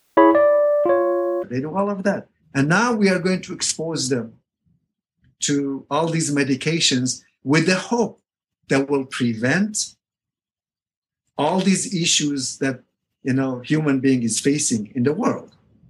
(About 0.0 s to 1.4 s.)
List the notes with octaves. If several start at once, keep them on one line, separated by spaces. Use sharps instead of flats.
E4 G#4 C#5 B5
D5
F4 C#5